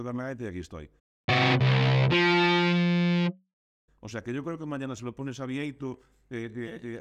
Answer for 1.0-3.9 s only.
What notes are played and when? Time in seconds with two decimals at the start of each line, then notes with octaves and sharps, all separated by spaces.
1.29 C3 F#4
1.60 C2
2.11 F3